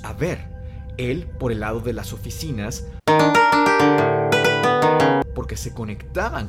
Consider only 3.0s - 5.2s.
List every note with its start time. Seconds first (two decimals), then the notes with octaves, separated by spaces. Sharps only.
3.07 D#3
3.19 D4
3.35 A#4
3.52 D4
3.66 G4
3.80 D3
3.98 A2
4.32 B4
4.44 B4
4.63 B3
4.82 D#3
5.00 C#3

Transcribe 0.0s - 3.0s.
a ver. Él por el lado de las oficinas